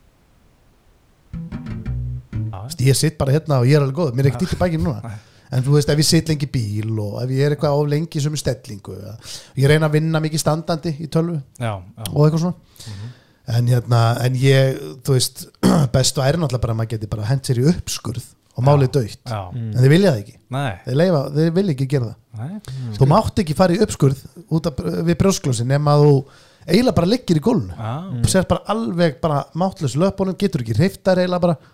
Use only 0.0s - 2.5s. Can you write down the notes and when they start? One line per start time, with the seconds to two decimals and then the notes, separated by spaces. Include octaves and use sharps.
1.33 E3
1.52 D#3 B3
1.66 D1 F2
1.86 B1
2.33 A2 D#4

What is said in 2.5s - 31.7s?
Þú veist, Ég sitt bara hérna og ég er alveg góð Mér er ekki dýtt í bækinu núna. En þú veist ef ég sitt lengi í bíl og ef ég er eitthvað of lengi sem er stellingu ég reyna að vinna mikið standandi í tölvu já, já, og eitthvað svona. En hérna, en ég, þú veist bestu æri náttúrulega bara að maður geti bara hent sér í uppskurð og málið döitt já. en þeir vilja það ekki, Nei, þeir, leifa, þeir vilja ekki gera það. Nei, þú mátt ekki fara í uppskurð út af, við brjósklósi nema að þú eiginlega bara liggir í gólun og sér bara alveg bara máttlaus löpunum, getur ekki hriftar eiginlega bara,